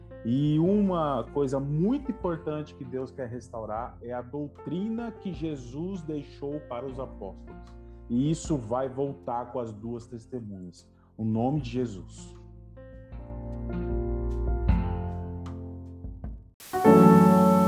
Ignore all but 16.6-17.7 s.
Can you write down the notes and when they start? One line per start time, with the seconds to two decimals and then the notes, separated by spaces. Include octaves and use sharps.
16.73 F#4
16.84 F#2 E3 A3 C#4 A4